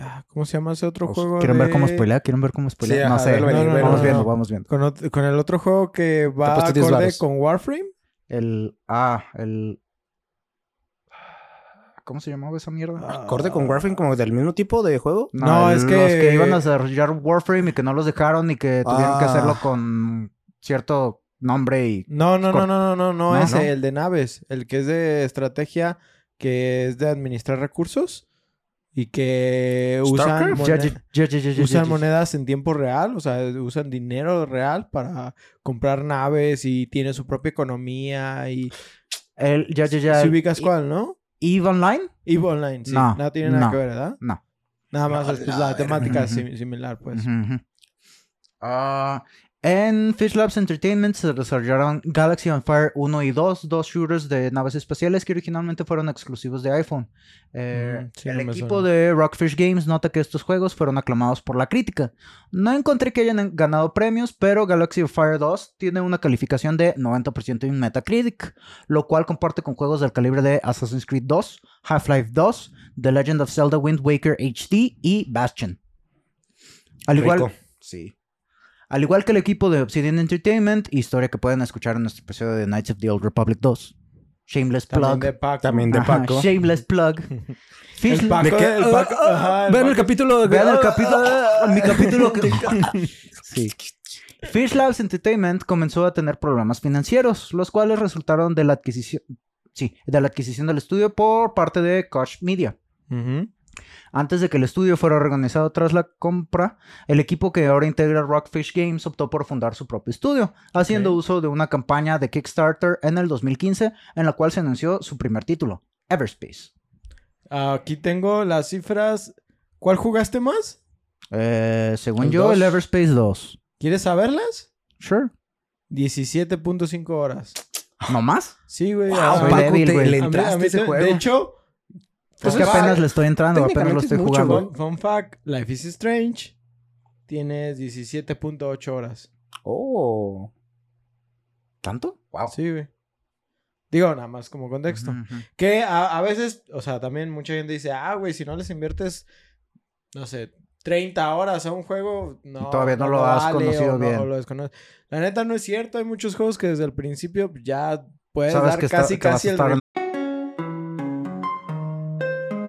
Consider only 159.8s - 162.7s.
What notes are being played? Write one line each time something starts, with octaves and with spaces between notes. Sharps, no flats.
F#4
C#4
E3
C#3
F#2
C6
D#3
C5
G#3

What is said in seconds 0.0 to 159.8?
ah, ¿Cómo se llama ese otro Pues, juego? ¿Quieren ver cómo de- spoilea? ¿Quieren ver cómo spoilea? Sí, no sé. verlo venir, No, no, vamos no, viendo, no. vamos viendo. Con, con el otro juego que va puesto 10 acorde con Warframe. El. Ah, el. ¿Cómo se llamaba esa mierda? Acorde con Warframe como del mismo tipo de juego. No, el- es que- Los que iban a desarrollar Warframe y que no los dejaron y que tuvieron que Ah. hacerlo con cierto nombre y. No, no, no, no, no, no, no, No, ese, ¿no? el de naves, el que es de estrategia, que es de administrar recursos y que usan, ¿Starcraft? mone- Ya, ya, ya, ya, ya, ya, usan monedas en tiempo real, o sea, usan dinero real para comprar naves y tiene su propia economía y El, ya, ya, ya. si ubicas cuál, ¿no? EVE Online? EVE Online, sí. No, Nada tiene nada no. que ver, ¿verdad? No. Nada más, No, es, pues, la la temática es similar, pues. Ujú, ujú. Ah, en Fish Labs Entertainment se desarrollaron Galaxy on Fire 1 y 2, dos shooters de naves espaciales que originalmente fueron exclusivos de iPhone. Eh, Mm, sí, el no equipo suena. de Rockfish Games nota que estos juegos fueron aclamados por la crítica. No encontré que hayan ganado premios, pero Galaxy of Fire 2 tiene una calificación de 90% en Metacritic, lo cual comparte con juegos del calibre de Assassin's Creed 2, Half-Life 2, The Legend of Zelda Wind Waker HD y Bastion. Al igual, Rico. Sí. Al igual que el equipo de Obsidian Entertainment, historia que pueden escuchar en nuestro episodio de Knights of the Old Republic 2. Shameless También plug. de Paco. También de Ajá, Paco. Shameless plug. Fish El Paco, ¿De qué? el Paco, ajá, el Vean el Paco. capítulo. Vean el capítulo. mi capítulo que. sí. Fish Labs Entertainment comenzó a tener problemas financieros, los cuales resultaron de la adquisición. Sí, de la adquisición del estudio por parte de Koch Media. Ujú. Antes de que el estudio fuera organizado tras la compra, el equipo que ahora integra Rockfish Games optó por fundar su propio estudio, haciendo uso de una campaña de Kickstarter en el 2015 en la cual se anunció su primer título, Everspace. Aquí tengo las cifras. ¿Cuál jugaste más? Eh, según ¿El yo, dos? el Everspace 2. ¿Quieres saberlas? Sure. 17.5 horas. ¿No más? Sí, güey. Wow, ah, soy débil, te- güey. le a mí- entraste a mí a ese te- juego. De hecho, Es Pues que es- apenas le estoy entrando, apenas lo estoy es mucho, jugando. fun, fun fact, Life is Strange tienes 17.8 horas. Oh. ¿Tanto? Wow. Sí, güey. Digo, nada más como contexto. Que a, a veces, o sea, también mucha gente dice, ah, güey, si no les inviertes, no sé, 30 horas a un juego, no. Todavía no lo has conocido o no- bien. o lo. La neta no es cierto, hay muchos juegos que desde el principio ya puedes Sabes dar que, casi, casi el estar review.